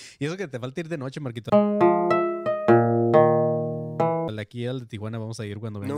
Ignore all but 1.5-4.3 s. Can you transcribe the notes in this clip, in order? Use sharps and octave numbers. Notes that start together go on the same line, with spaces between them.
G#3
F3
E5
D#5
A#2
D#3
E3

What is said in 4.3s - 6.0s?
Al de aquí, al de Tijuana, vamos a ir cuando vengas.